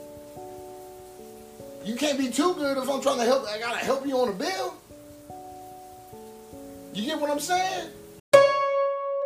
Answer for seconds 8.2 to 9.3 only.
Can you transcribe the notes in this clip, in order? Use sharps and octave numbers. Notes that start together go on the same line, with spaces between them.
C#5